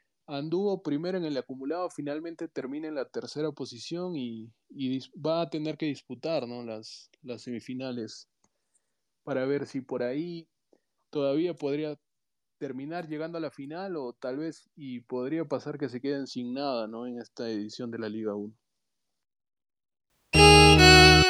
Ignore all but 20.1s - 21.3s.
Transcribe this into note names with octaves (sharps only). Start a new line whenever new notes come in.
D#2 D#3 G#4 E6 F7
F#4 F#6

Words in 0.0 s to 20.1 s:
anduvo primero en el acumulado, finalmente termina en la tercera posición y, y va a tener que disputar, ¿no? Las, las semifinales para ver si por ahí todavía podría terminar llegando a la final o tal vez y podría pasar que se queden sin nada, ¿no? En esta edición de la Liga 1.